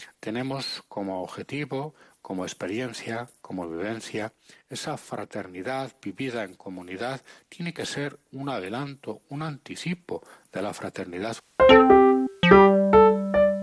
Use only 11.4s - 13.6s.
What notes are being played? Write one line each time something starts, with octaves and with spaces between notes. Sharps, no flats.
C5
C4 A4
G4
F3
G3 G4
A4
D5